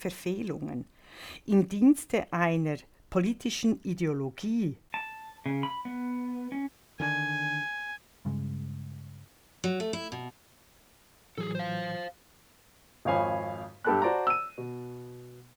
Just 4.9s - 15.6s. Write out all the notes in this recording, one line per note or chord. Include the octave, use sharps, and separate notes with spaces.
A5
C#3
B5
B3
C#4
D3 D#3 D4 G#5
G2 C#3 G#3
F#3
A3
E4
B2
A2 E3 F#3 G#4 A4
C5 F5
G#1 F2 C#5 F5 G#5 B5
G2 G4 A4 A5 B5 F#6
F#4 C5 D5 A5 A#5
E6 D#7
B2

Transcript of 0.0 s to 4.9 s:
Verfehlungen im Dienste einer politischen Ideologie